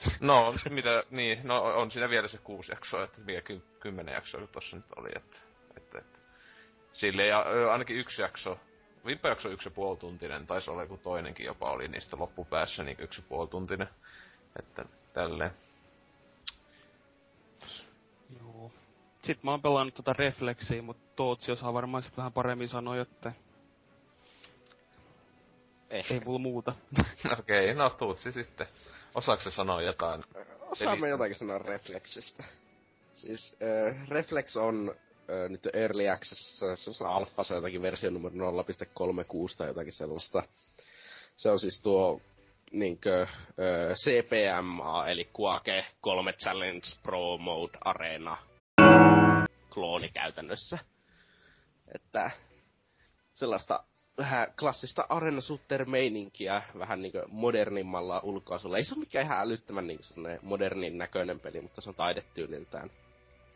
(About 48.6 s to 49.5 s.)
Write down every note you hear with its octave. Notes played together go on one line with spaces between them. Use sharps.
E2 G#2 C#5 C#6 F#6 E7